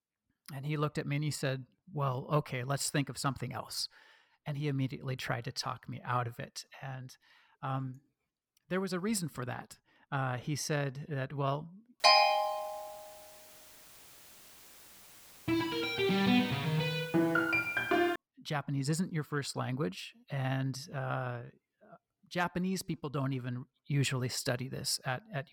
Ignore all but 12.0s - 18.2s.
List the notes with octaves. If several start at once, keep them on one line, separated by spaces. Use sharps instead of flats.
D#5 F5 G5 G#5 C6 G7
E4
B5
A#4
G5
G4
G3
B3
D#4
C#3
D#3
B4
E3
F6
D7
G6
F4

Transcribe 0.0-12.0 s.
And he looked at me and he said, well, okay, let's think of something else. And he immediately tried to talk me out of it. And um, there was a reason for that. Uh, he said that, well,